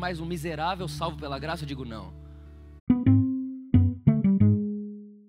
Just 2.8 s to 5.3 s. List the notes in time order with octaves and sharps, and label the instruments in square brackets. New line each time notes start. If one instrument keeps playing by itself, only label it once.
[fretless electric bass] B3
G#2 C4
F#2 B3
D3 A3
G3
G#2 G#3